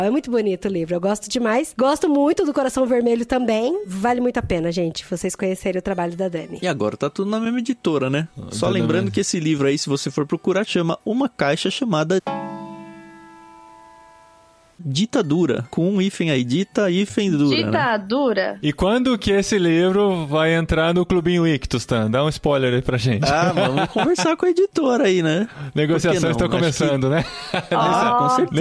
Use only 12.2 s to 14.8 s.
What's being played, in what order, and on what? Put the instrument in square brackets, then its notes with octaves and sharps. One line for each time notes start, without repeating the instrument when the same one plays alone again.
[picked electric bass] D3 G3 G#3 [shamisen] C#4 [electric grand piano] E4 A5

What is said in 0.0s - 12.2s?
É muito bonito o livro. Eu gosto demais. Gosto muito do Coração Vermelho também. Vale muito a pena, gente, vocês conhecerem o trabalho da Dani. E agora tá tudo na mesma editora, né? Ah, Só lembrando que esse livro aí, se você for procurar, chama Uma Caixa Chamada